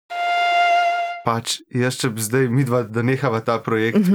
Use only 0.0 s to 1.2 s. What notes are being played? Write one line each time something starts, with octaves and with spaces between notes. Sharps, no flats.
F5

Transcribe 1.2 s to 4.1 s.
Pač jaz, če bi zdaj mi dva, da nehava ta projekt, mm -hmm.